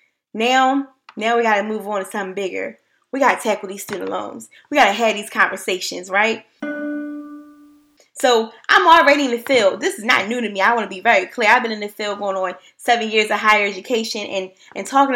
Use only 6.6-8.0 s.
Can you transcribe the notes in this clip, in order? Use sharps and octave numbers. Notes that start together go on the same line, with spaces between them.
D4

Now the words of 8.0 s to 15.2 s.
So I'm already in the field. This is not new to me. I want to be very clear. I've been in the field going on seven years of higher education and, and talking